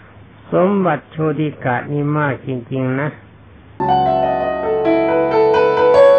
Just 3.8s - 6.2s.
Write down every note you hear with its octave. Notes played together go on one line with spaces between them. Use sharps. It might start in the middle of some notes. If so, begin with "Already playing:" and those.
Already playing: C#2 C#3 F#3 A5
F#5
E5
D#5
D#5
A4
E4
B4
A4
B4
B4
C#5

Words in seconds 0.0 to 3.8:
สมบัติโชติกะนี่มากจริง ๆ นะ